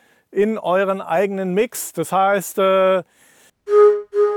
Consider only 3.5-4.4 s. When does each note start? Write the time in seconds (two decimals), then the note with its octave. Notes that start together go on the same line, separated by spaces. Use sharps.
3.68 G#4
4.14 G#4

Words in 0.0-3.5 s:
in euren eigenen Mix. Das heißt, äh,